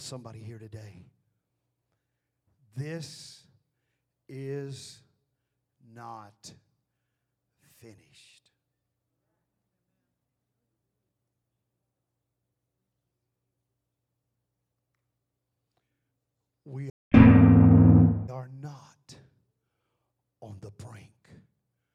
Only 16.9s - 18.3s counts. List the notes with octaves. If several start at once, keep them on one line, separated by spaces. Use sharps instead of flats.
E2 G#2 A#3 C4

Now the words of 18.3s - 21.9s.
are not on the brink